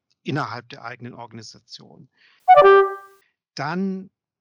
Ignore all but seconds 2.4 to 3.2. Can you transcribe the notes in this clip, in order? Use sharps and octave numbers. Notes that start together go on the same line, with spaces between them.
F#5
D5
G4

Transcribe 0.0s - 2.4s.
innerhalb der eigenen Organisation.